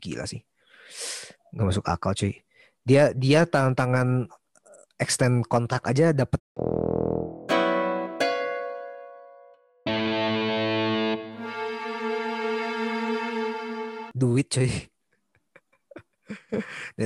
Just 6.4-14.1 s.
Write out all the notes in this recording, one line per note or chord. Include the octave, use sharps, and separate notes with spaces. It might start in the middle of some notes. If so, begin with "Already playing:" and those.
E1
F#3 G3 B3 E4 B4 C#5
B4 C#5 F5
A3 E4
A#3 A4